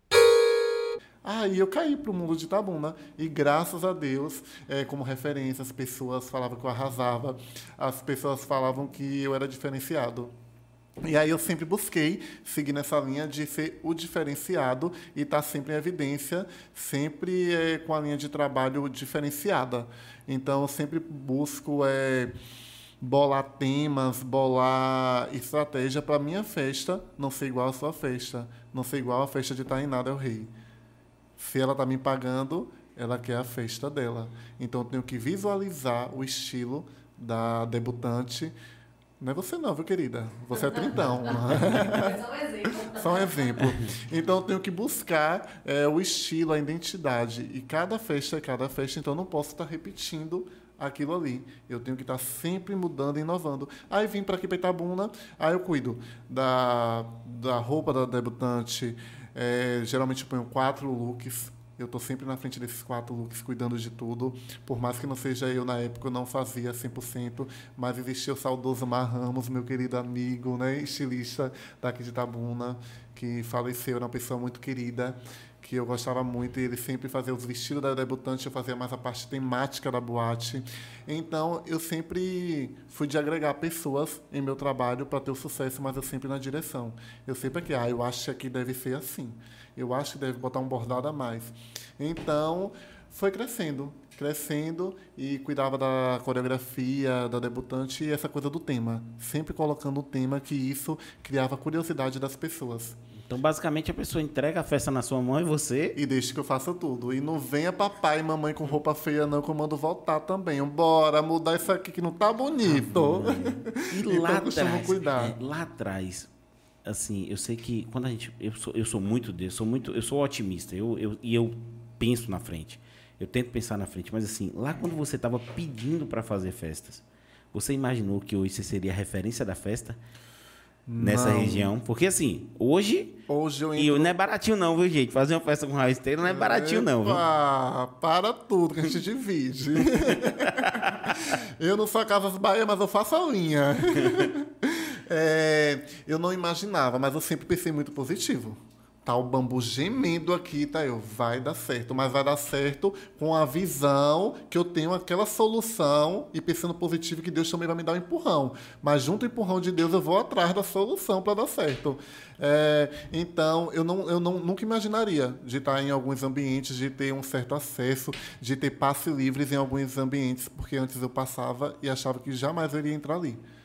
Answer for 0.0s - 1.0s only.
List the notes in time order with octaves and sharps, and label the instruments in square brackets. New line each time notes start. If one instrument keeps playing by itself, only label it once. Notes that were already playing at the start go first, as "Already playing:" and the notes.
[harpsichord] G#4 A#4 B4 C#5